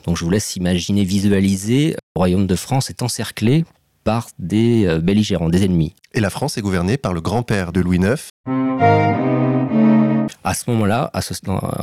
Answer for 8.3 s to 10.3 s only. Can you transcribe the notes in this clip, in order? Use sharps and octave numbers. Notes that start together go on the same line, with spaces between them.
C3
G#2 D#3 A#4 F5
C3 B3 D#4
C#3 A3 D#4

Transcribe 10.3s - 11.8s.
À ce moment-là, ce, euh,